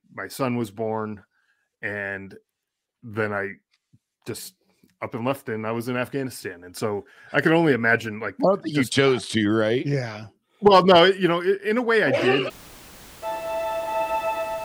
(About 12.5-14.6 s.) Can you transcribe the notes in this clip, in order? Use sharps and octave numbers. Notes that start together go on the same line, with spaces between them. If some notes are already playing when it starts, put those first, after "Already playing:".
E5 A5
E5 A5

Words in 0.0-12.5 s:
my son was born, and then I just up and left, and I was in Afghanistan, and so I can only imagine like I don't you chose to, right? Yeah. well, no, you know, in a way I did